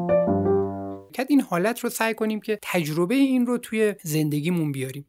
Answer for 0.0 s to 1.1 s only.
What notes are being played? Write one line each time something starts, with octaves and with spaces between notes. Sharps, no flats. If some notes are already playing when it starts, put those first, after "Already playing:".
Already playing: F3
D5
G2
G4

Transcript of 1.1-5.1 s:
کرد این حالت رو سعی کنیم که تجربه این رو توی زندگیمون بیاریم.